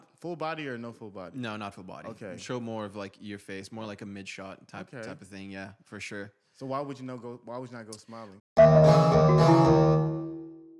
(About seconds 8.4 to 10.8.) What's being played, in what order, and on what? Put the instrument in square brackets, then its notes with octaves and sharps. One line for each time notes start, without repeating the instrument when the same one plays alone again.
[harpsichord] D#2 [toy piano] E5
[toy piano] D#5
[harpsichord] C#3 E3
[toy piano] A#4
[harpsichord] D#2 [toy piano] G#4
[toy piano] F#4
[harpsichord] C#3 E3
[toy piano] E4
[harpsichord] D#2 [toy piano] E4